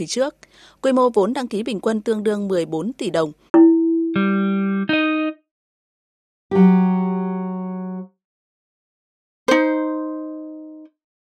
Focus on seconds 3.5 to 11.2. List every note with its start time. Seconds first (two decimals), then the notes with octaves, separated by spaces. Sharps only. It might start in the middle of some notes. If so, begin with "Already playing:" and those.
3.54 E4
4.16 G3
4.89 D#4 D#5
6.51 F#3 G4
9.48 D#4 C5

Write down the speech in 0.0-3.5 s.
kỳ trước. Quy mô vốn đăng ký bình quân tương đương 14 tỷ đồng,